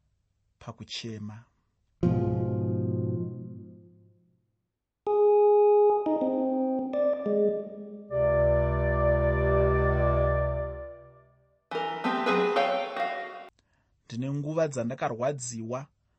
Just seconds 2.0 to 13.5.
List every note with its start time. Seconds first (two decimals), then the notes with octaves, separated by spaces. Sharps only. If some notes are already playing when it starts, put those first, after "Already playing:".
2.03 G#2 B2 F3
5.07 G#4
6.06 D#4
6.21 C4
6.94 D5
7.26 G#3
8.11 C#2 C3 D5
11.71 E3 A#4
12.04 A3 B3 C4 G4
12.26 F#3 C4 G#4 B4
12.56 A4 C#5 F5 G5
12.96 F#4 F5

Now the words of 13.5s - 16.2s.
Ndine nguva dzandakarwadziwa